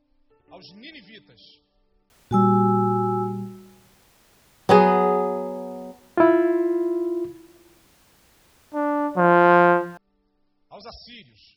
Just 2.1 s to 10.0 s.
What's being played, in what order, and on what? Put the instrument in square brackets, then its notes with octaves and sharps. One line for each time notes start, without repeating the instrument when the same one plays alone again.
[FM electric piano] A#2 G3 [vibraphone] F#4 G#5 E6
[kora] F#3 B3 G#4
[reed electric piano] E4 F4
[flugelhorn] D4
F3